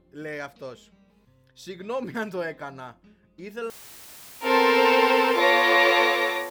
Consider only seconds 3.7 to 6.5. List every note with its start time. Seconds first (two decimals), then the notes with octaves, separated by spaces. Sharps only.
4.43 B3 C4 A4 A#4 C5
5.37 B3 F4 A4 C#5 D6 A#6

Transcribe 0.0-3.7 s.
λέει αυτός. Συγγνώμη αν το έκανα. Ήθελα